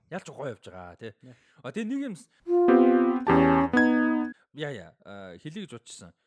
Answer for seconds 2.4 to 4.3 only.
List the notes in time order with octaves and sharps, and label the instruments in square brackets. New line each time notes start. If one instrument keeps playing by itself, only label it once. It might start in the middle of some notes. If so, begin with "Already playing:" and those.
[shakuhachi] F4
[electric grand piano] B3 C4 G4
[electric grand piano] E2 G4 A5 [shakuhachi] C#4
[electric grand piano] B3 G#6 [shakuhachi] D#4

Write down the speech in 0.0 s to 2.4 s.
Ялч гоё явж байгаа тий. А тэгээ нэг юм